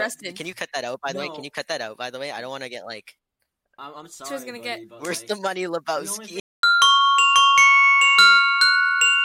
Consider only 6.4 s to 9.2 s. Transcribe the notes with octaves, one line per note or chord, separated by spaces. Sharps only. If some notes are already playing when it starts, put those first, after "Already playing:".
F6
C#6
F7
C#6
C#7
F7
F6
F#6
F7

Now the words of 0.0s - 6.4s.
arrested. Can you cut that out? By the way, can you cut that out? By the way, I don't want to get like. I'm, I'm sorry. Christopher's gonna buddy, get- but, Where's like, the money, The only Lebowski?